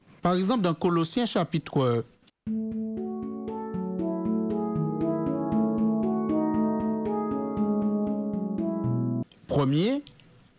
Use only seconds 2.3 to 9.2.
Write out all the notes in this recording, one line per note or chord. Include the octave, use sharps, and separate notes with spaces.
A3
A3
F#4
C#4
A4
F#3
E4
A3
G#4
D#3
E4
C#4
A3
A3
F#4
D#4
A3
A3
G#4
C#4
G#3
G#3
C#4
F#3
E4
B2